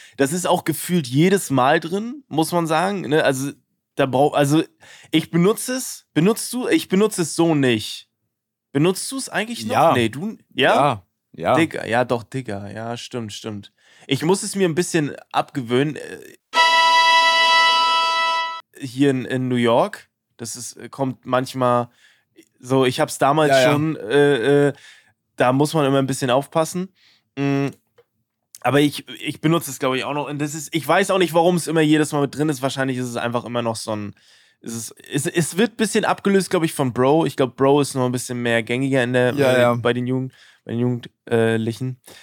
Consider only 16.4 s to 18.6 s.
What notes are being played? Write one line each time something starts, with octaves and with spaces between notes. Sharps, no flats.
E5 B5